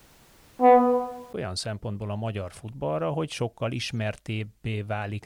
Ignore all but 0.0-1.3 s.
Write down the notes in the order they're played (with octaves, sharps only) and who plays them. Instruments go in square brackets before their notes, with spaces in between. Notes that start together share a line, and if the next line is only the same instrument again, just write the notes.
[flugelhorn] B3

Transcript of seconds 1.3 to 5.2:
olyan szempontból a magyar futballra, hogy sokkal ismertébbé válik